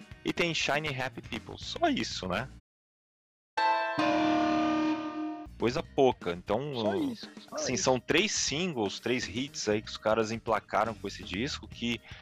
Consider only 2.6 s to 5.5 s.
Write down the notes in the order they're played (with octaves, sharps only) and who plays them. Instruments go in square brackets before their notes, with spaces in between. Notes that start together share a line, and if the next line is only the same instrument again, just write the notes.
[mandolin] E4 C5 A5
[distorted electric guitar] D#4 D5 [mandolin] F4